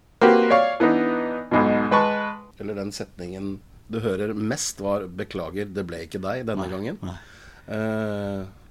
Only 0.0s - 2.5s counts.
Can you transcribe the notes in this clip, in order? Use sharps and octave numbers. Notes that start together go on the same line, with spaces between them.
A#3 C4 F#4 G4 B4
C#5 D5 F5 C#6
E3 B3 D4 D#4
B1 G#2 B2
G#3 B4 A5 C#6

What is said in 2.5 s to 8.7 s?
eller den setningen du hører mest, var 'beklager, det ble ikke deg denne gangen'. Nei. Uh,